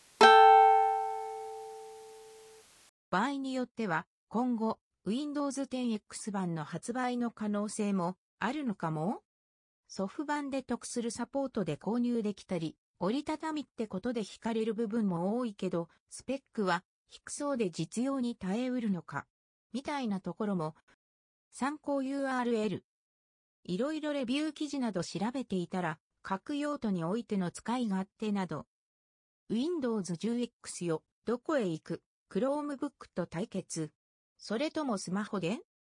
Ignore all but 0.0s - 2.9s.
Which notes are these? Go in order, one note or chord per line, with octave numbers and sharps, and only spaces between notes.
A4 G5